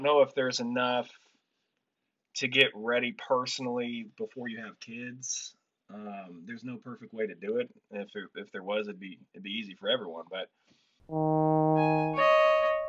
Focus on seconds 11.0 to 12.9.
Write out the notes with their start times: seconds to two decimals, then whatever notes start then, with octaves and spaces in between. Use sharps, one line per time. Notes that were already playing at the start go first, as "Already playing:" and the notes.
11.12 D#3
11.77 G#5
12.15 C#5 D#5